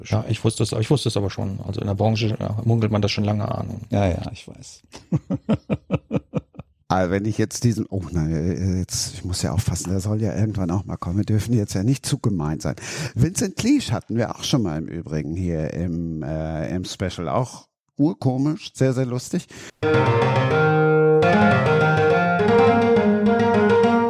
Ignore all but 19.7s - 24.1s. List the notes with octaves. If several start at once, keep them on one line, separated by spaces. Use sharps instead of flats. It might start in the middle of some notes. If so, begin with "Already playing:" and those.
D#3
C3
A#2
C3
C3
D#3
F3
G#3
F3
C3
D#3
D#3
D#3
F3
G#3
A#3
C4
A#3
A#3
G#3
A#3
A#3
G#3
A#3
A#3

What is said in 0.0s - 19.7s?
Bescheid. Ja, ich wusste es, ich wusste es aber schon. Also in der Branche ja, munkelt man das schon lange an. Ja, ja, ich weiß. Also wenn ich jetzt diesen, oh nein, jetzt, ich muss ja aufpassen, der soll ja irgendwann auch mal kommen. Wir dürfen jetzt ja nicht zu gemein sein. Vincent Cleach hatten wir auch schon mal im Übrigen hier im, äh, im Special. Auch urkomisch, sehr, sehr lustig.